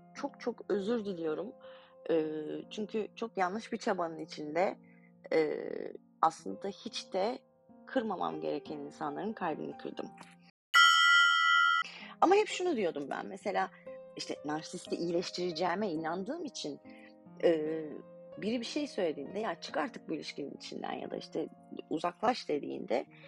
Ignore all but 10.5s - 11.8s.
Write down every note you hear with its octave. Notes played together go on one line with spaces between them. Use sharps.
E6 F6 B6 F#7